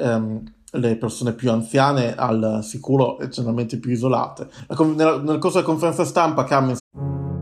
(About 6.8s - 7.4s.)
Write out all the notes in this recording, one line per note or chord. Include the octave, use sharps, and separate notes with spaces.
F2 C#3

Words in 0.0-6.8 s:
ehm, le persone più anziane al sicuro e generalmente più isolate. Nel, nel corso della conferenza stampa Cummings